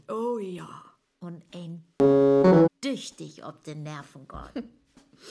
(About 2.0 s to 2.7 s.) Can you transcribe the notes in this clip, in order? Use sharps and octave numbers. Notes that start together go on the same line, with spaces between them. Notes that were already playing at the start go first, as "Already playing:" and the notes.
Already playing: C#3
F#3
E3